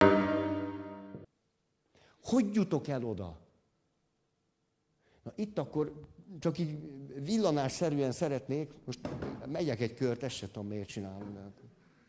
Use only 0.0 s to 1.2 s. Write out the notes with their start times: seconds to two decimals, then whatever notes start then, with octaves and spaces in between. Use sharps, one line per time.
0.01 G2 D#4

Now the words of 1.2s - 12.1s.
Hogy jutok el oda? Na itt akkor csak így villanásszerűen szeretnék, most megyek egy kört, ezt se tudom miért csinálom.